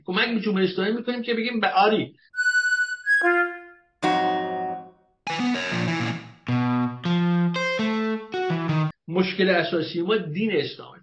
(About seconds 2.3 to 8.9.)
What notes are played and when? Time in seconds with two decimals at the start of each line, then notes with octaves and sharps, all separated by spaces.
2.35 F#6
3.06 G#6
3.22 F4
4.02 F2 G#2 F#3 D#4 F#4
5.27 B4 G#5
5.40 B3
5.54 A#4 C#5
5.72 A#2 F3
5.87 E3
5.99 A#2 E3
6.48 B2
7.05 F3
7.56 C5
7.79 A3
8.34 F#4
8.50 E3
8.69 D#3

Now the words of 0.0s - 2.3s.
کمک به جمهوری اسلامی می‌کنیم که بگیم به آری